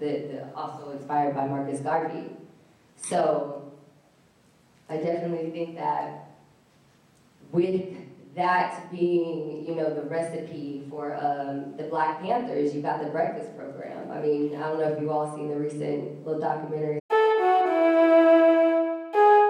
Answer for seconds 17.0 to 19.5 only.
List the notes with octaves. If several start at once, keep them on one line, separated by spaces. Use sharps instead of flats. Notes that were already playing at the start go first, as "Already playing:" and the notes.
A4
F#4
E4
G#4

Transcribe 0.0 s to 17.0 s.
the, the, also inspired by Marcus Garvey. So, I definitely think that with that being, you know, the recipe for um, the Black Panthers, you got the breakfast program. I mean, I don't know if you all seen the recent little documentary